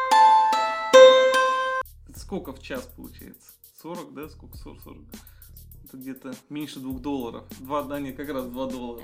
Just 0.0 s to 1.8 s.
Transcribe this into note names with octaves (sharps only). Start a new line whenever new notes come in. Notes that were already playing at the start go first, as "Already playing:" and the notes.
Already playing: C5
A5
E5
C5
C5